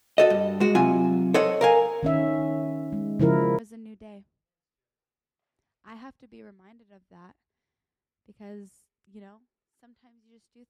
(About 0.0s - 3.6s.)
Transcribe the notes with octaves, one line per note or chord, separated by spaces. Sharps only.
F#4 A4 D#5
G2
G#3 F#4
C3 F#3 F4 G#5
A4 C5 C#5 D#5 F#5
A#4 F5 G#5
D#3 C#4 E5
G#3
C#3 F3 E4 A#4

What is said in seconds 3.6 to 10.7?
is a new day. I have to be reminded of that because, you know, sometimes you just do